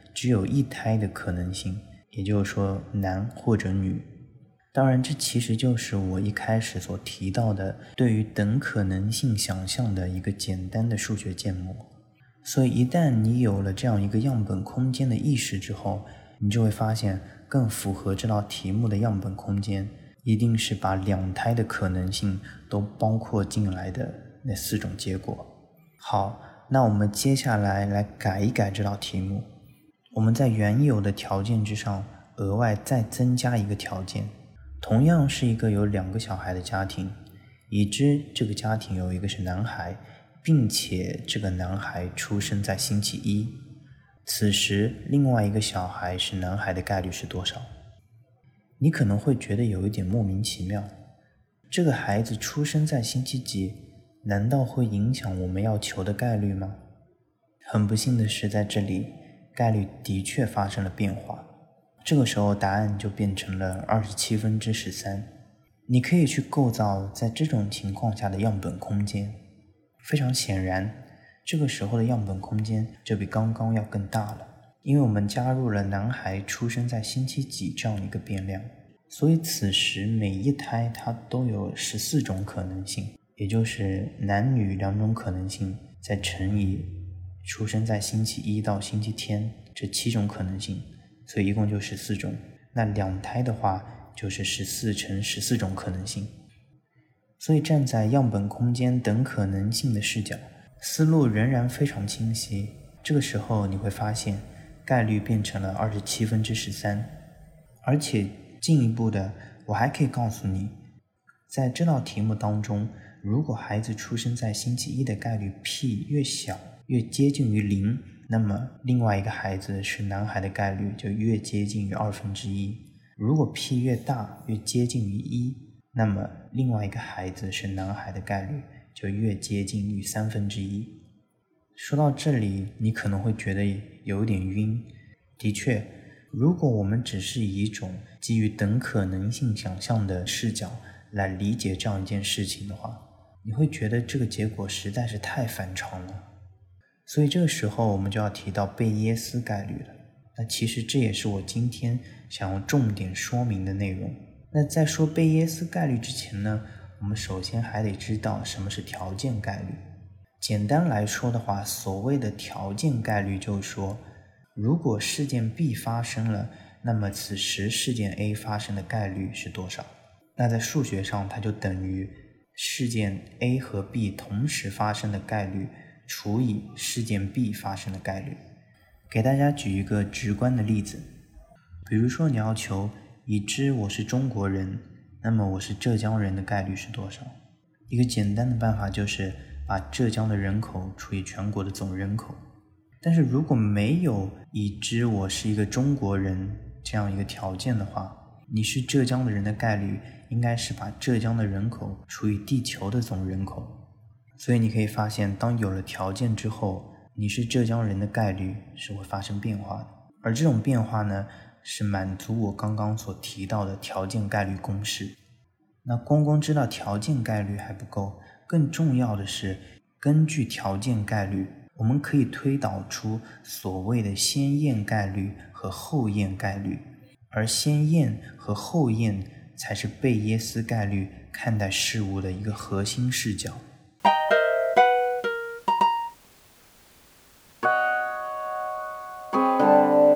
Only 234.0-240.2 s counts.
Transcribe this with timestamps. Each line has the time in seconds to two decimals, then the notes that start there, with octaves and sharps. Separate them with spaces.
234.05 D#5 G5 A#5
234.31 A#4 C5 D#5 E5
234.76 B4 F#5
235.24 A#4
235.68 A#5
235.81 A#5
237.63 C#5 D#5 F#5
239.33 C4 G#4 B4 C#5
239.59 D3 G3 A5